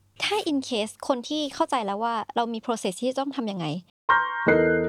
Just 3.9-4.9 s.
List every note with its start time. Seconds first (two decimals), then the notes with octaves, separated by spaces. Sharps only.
4.09 A#5 C6 C#6 F6 G6 A#6
4.46 E2 A4 A#4 D#5 F#6 C7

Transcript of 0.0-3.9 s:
ถ้า in case คนที่เข้าใจแล้วว่าเรามี process ที่ต้องทำยังไง